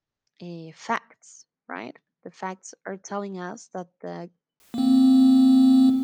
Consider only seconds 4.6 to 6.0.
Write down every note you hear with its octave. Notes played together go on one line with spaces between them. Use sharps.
A#3 C4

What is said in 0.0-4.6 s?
eh, facts, right? The facts are telling us that the